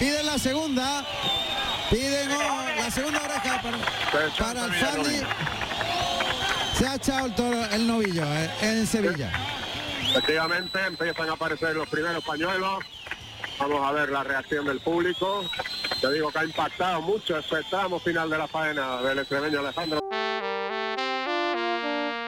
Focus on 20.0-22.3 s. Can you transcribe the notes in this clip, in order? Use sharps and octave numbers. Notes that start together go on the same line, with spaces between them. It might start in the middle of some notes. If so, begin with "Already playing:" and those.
Already playing: G4
A3
G3 A#4
A3 G4
C4
D4 F4
A#3
D4